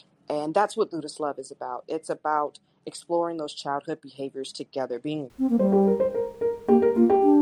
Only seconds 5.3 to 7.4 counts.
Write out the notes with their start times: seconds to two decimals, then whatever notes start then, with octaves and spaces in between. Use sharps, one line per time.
5.39 C4
5.50 A#3
5.59 G3 C5
5.72 G4
5.87 A#4
6.00 C5
6.14 A#4
6.41 A#4
6.68 A#3 G4
6.82 A#4
6.96 A#3 F4
7.10 G4
7.23 D4